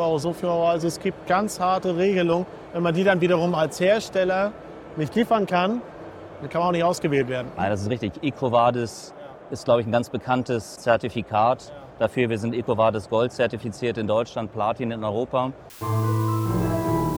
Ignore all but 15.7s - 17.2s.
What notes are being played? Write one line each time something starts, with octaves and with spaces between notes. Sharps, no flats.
A2 C6 D6
B4
E6
F1
E4 G#4 E5
D#1 B5